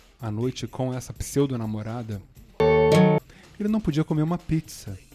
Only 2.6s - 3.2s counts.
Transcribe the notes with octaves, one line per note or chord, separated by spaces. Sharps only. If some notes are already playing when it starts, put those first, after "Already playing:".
Already playing: D#2 A4 C#5
D#3 F#3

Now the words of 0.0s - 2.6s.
à noite com essa pseudo-namorada,